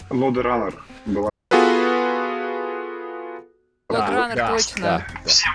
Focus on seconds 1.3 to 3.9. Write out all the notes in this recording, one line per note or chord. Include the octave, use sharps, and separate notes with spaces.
B3 F4 F#4 G#4 A4 B4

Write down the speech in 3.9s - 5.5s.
Runner, да, точно. Да,